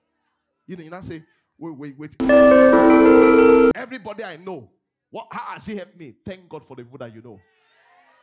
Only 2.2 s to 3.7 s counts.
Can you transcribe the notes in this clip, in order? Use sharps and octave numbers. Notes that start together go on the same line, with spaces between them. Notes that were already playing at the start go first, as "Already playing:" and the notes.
Already playing: C4 E4 A4
D5
C5
C4 E4 A4
A4
A#4
A4
A#4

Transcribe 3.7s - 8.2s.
Everybody I know, what how has he helped me? Thank God for the people that you know.